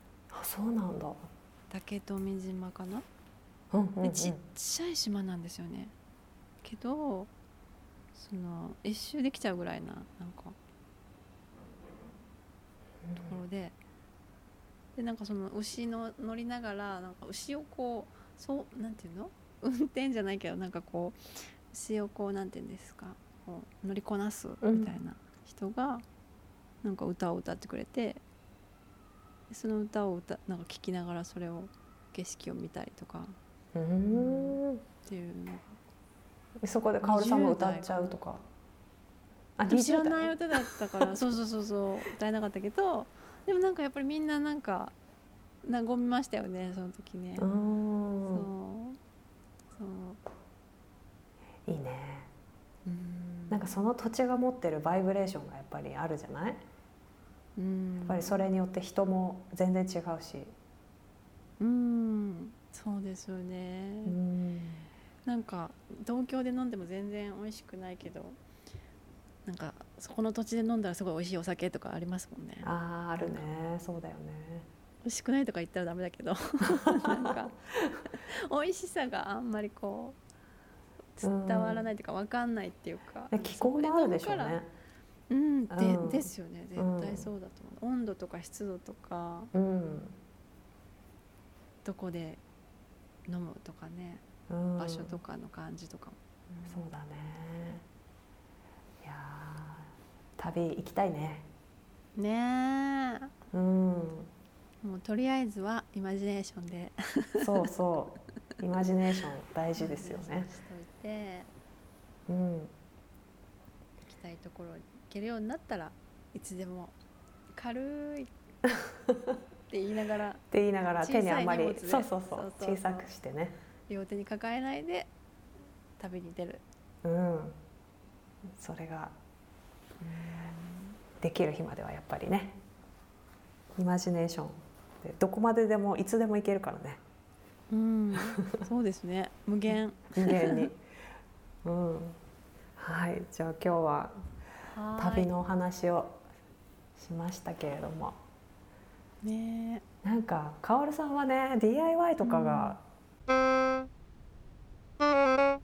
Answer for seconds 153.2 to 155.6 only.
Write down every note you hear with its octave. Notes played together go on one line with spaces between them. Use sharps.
C4
D4
C#4
C4
C#4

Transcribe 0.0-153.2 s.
あそうなんだ。竹富島かな？うんうんうん。でちっちゃい島なんですよね。けどその一周できちゃうぐらいななんかところで。でなんかその牛の乗りながらなんか牛をこうそうなんていうの？運転じゃないけどなんかこう牛をこうなんていうんですか？こう乗りこなすみたいな人がなんか歌を歌ってくれてでその歌を歌なんか聞きながらそれを景色を見たりとか。うん。っていうのそこでカオルさんも歌っちゃうとか。あ知らない20代歌だったから そうそうそうそう歌えなかったけど でもなんかやっぱりみんななんか和みましたよねその時ね、うそんう。そう。いいね。うんなんかその土地が持ってるバイブレーションがやっぱりあるじゃない？やうんっぱりそれによって人も全然違うし。うんそうですよね、うんなんか東京で飲んでも全然美味しくないけどなんかそこの土地で飲んだらすごい美味しいお酒とかありますもんねあああるね。そうだよね。美味しくないとか言ったらダメだけどなんか美味しさがあんまりこう伝わらないというか分かんないっていうか、で気候もあるでしょうね。うんで、うんですよね絶対そうだと思う、温度とか湿度とかうん。どこで飲むとかねうん場所とかの感じとかも、そうだね。いやー旅行きたいね。ねうん。えもうとりあえずはイマジネーションでそうそう。イマジネーション大事ですよね。しといてうん。行きたいところに行けるようになったらいつでも軽い って言いながらって言いながら手にあんまりそうそうそう小さくしてね。両手に抱えないで旅に出るうん。それができる日まではやっぱりね。イマジネーションでどこまででもいつでも行けるからね。うんそうですね無限無限に。うん。はい。じゃあ今日は旅のお話をしましたけれども。ねなんかカオルさんはね DIY とかが